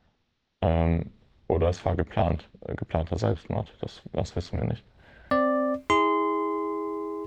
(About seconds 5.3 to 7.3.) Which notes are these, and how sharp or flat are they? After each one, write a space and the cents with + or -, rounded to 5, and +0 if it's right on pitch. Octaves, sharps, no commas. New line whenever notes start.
C4 +0 D5 +0
E4 -30 G#4 -15 C6 -20